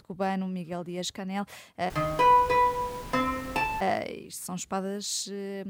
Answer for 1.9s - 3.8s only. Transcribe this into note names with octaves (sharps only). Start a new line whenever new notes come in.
D#3
B4
B4
C4
A5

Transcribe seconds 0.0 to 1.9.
cubano Miguel Dias-Canel.